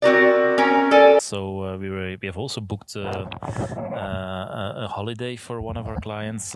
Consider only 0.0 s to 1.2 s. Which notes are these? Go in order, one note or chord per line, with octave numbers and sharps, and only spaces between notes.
C4 F#4 A#4 D5
C#4 A#4 A#5
A4 D5 G#5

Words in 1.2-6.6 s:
So uh, we were we have also booked uh, uh, a, a holiday for one of our clients.